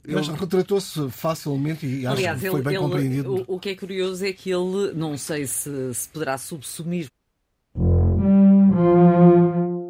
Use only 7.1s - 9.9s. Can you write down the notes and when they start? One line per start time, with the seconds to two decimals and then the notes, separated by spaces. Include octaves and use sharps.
7.77 F1
8.22 G3
8.73 F3